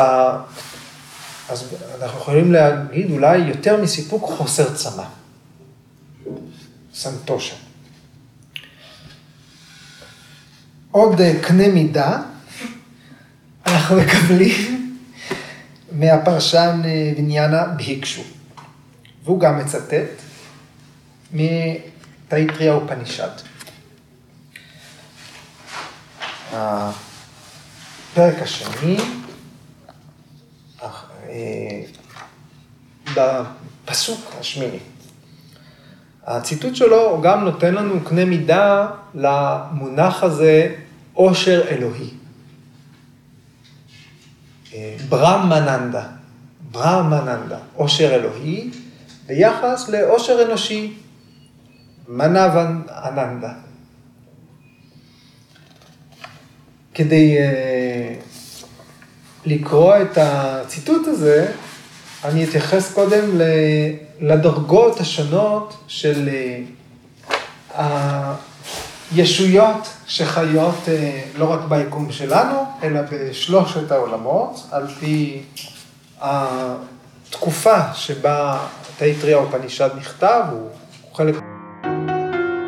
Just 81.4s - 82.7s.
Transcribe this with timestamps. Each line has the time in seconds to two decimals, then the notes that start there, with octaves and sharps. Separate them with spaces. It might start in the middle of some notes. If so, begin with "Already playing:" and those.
Already playing: G#2 F3
81.83 F2 D#3 F#4
82.08 F#4
82.33 F4